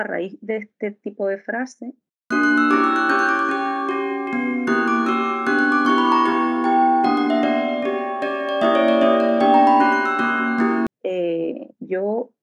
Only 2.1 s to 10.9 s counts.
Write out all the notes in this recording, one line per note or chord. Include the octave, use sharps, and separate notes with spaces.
A#3 D4 F#4 F#6
F#6
E6
C#4 E4 G4 D6
E6
F#6
C#4 E4 G4 G6
F#6
D6
D6
C#4 G4
C#4 F#4
F#4
B3
A#3 E4 G4 F#6
D6
C#4 F#4 E6
B3 D4 G4 F#6
F#6
D6
B3 E4 G4 C#6
B5
A#5
B3 E4 G4
B3 E4 G4 G5
A#3 D4 F#4 F#5
F#5
E5
B3 F#4 D5
C#4 G4
C#4 G4 D5
D5
A#3 E4 G4 E5
C#5
D5
A#3 C#4 E4 E5
D5
B3 D4 G4 G5
A#5
B5
C#4 F#4 F#6
F#6
E6
A#3 C#4 F#4 F#6
A#3 E4 G4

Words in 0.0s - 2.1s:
raíz de este tipo de frase,